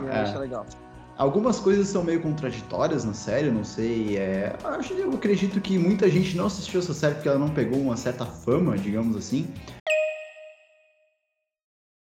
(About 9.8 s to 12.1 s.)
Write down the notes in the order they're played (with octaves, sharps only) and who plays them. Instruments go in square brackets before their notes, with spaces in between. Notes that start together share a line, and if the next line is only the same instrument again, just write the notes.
[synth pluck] D#5 D#7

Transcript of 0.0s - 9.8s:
eu é, acho legal. Algumas coisas são meio contraditórias na série, não sei. É, acho- eu acredito que muita gente não assistiu essa série porque ela não pegou uma certa fama, digamos assim.